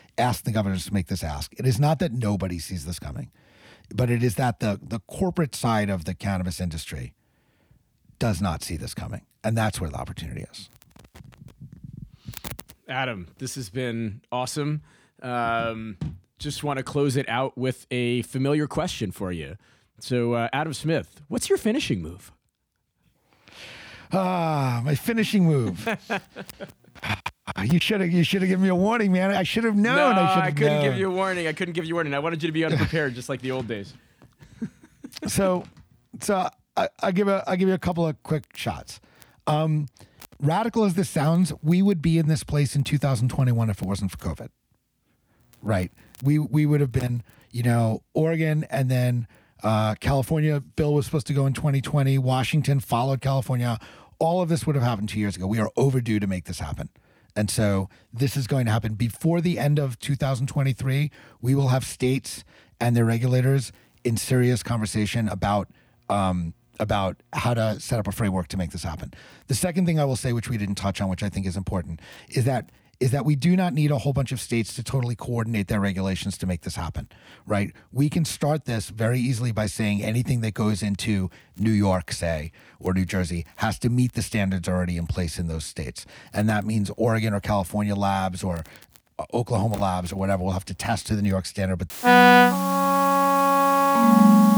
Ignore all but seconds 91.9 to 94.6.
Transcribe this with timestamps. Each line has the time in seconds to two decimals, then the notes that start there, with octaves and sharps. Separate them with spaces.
92.06 F#3 B3
92.53 C#4
93.95 A#3
94.03 G#3
94.11 F#3
94.19 G#3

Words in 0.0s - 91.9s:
ask the governors to make this ask. It is not that nobody sees this coming, but it is that the, the corporate side of the cannabis industry does not see this coming. And that's where the opportunity is. Adam, this has been awesome. Um, just want to close it out with a familiar question for you. So, uh, Adam Smith, what's your finishing move? Ah, my finishing move. you should have you should have given me a warning, man. I should have known. No, I, I couldn't known. give you a warning. I couldn't give you a warning. I wanted you to be unprepared, just like the old days. so, so I, I give a I give you a couple of quick shots. Um, radical as this sounds, we would be in this place in 2021 if it wasn't for COVID. Right? We we would have been, you know, Oregon and then uh, California bill was supposed to go in 2020. Washington followed California. All of this would have happened two years ago. We are overdue to make this happen. And so this is going to happen before the end of 2023. We will have states and their regulators in serious conversation about um, about how to set up a framework to make this happen. The second thing I will say, which we didn't touch on, which I think is important, is that is that we do not need a whole bunch of states to totally coordinate their regulations to make this happen, right? We can start this very easily by saying anything that goes into New York, say, or New Jersey has to meet the standards already in place in those states. And that means Oregon or California labs or uh, Oklahoma labs or whatever will have to test to the New York standard, but